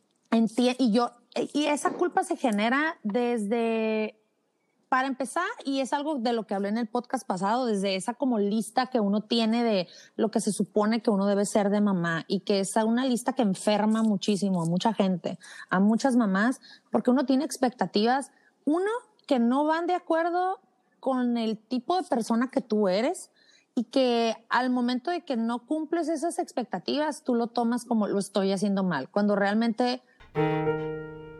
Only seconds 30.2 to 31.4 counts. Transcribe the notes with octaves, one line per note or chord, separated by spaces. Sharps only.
D#3 A4
A#4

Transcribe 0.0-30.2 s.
y yo, y esa culpa se genera desde para empezar, y es algo de lo que hablé en el podcast pasado, desde esa como lista que uno tiene de lo que se supone que uno debe ser de mamá y que es una lista que enferma muchísimo a mucha gente, a muchas mamás, porque uno tiene expectativas, uno, que no van de acuerdo con el tipo de persona que tú eres y que al momento de que no cumples esas expectativas, tú lo tomas como lo estoy haciendo mal, cuando realmente